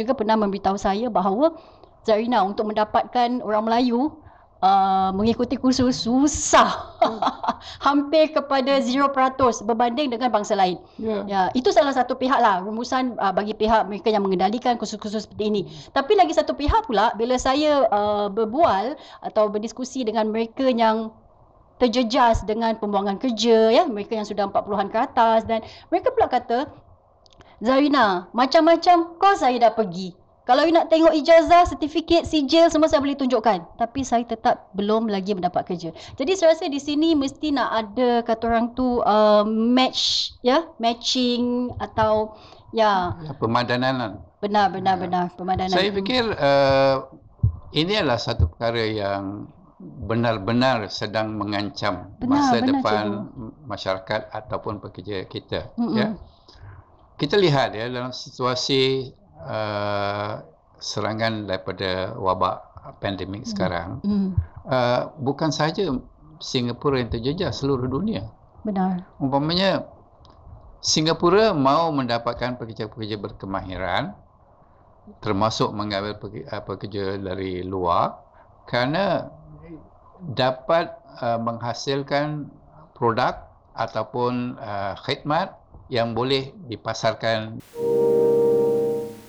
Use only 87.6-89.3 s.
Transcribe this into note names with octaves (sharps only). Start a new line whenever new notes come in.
C#2 A2 G3 D#4 G4 A#4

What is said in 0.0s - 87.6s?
juga pernah memberitahu saya bahawa Zarina untuk mendapatkan orang Melayu uh, mengikuti kursus susah. Hampir kepada 0% berbanding dengan bangsa lain. Ya. Ya, itu salah satu pihak lah rumusan uh, bagi pihak mereka yang mengendalikan kursus-kursus seperti ini. Tapi lagi satu pihak pula bila saya uh, berbual atau berdiskusi dengan mereka yang terjejas dengan pembuangan kerja ya, mereka yang sudah 40-an ke atas dan mereka pula kata Zarina, macam-macam kos saya dah pergi. Kalau you nak tengok ijazah, sertifikat, sijil semua saya boleh tunjukkan. Tapi saya tetap belum lagi mendapat kerja. Jadi saya rasa di sini mesti nak ada kata orang tu uh, match ya, matching atau ya Pemadanan. lah. benar benar benar pemadanan. Saya fikir uh, ini adalah satu perkara yang benar-benar sedang mengancam Benar, masa benar, depan masyarakat ataupun pekerja kita. Mm-mm. Ya. Kita lihat ya dalam situasi uh, serangan daripada wabak pandemik sekarang, Hmm, uh, bukan saja Singapura yang terjejas seluruh dunia. benar. Umpamanya Singapura mau mendapatkan pekerja-pekerja berkemahiran termasuk mengambil uh, pekerja dari luar kerana dapat uh, menghasilkan produk ataupun uh, khidmat yang boleh dipasarkan